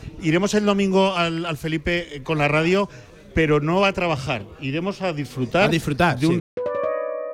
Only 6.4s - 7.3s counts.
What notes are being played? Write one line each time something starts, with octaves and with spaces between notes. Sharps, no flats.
B4
D5
C#5
D#5